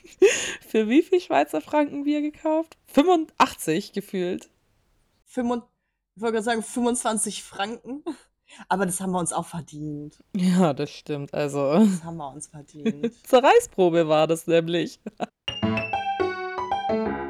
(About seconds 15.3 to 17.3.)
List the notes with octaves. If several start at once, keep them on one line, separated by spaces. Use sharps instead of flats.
F7
A2
E7
G5
F#4
B5
G5
A3
C#2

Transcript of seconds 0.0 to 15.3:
für wie viel Schweizer Franken Bier gekauft? 85 gefühlt. 25, ich wollte gerade sagen 25 Franken. Aber das haben wir uns auch verdient. Ja, das stimmt. Also. Das haben wir uns verdient. Zur Reisprobe war das nämlich.